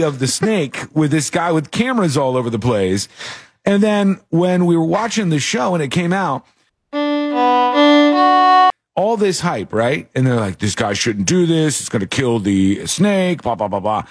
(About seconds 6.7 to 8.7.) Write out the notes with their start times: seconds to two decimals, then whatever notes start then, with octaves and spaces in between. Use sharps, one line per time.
6.93 D4
7.34 B3
7.74 D4
8.14 F#4